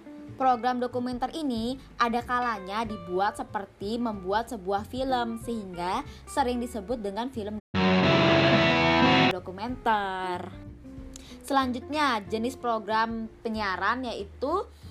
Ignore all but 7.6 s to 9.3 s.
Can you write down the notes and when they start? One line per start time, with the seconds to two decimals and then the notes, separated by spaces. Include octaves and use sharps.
7.75 F#2
8.03 C#2 E4
8.52 B3 E4
9.02 C4 F#4